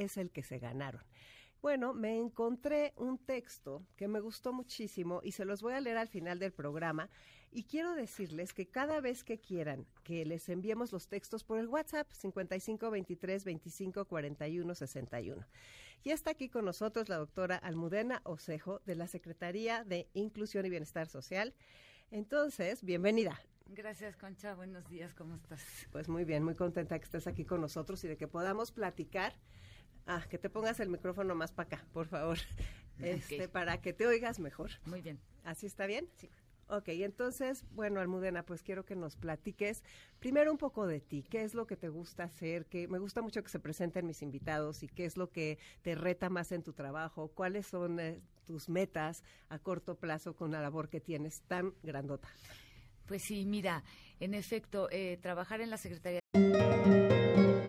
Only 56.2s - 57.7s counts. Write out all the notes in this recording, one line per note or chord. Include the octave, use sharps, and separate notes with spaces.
G3 F5
D#5
A#2
F5
G3
D#5
A#2 C5
G3 C#5
C5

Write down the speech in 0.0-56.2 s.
es el que se ganaron. Bueno, me encontré un texto que me gustó muchísimo y se los voy a leer al final del programa. Y quiero decirles que cada vez que quieran que les enviemos los textos por el WhatsApp 55 23 25 41 61. Y está aquí con nosotros la doctora Almudena Osejo de la Secretaría de Inclusión y Bienestar Social. Entonces, bienvenida. Gracias, Concha. Buenos días, ¿cómo estás? Pues muy bien, muy contenta que estés aquí con nosotros y de que podamos platicar. Ah, que te pongas el micrófono más para acá, por favor, este, para que te oigas mejor. Muy bien. ¿Así está bien? Sí. Ok, entonces, bueno, Almudena, pues quiero que nos platiques primero un poco de ti. ¿Qué es lo que te gusta hacer? Que me gusta mucho que se presenten mis invitados y qué es lo que te reta más en tu trabajo. ¿Cuáles son eh, tus metas a corto plazo con la labor que tienes tan grandota? Pues sí, mira, en efecto, eh, trabajar en la Secretaría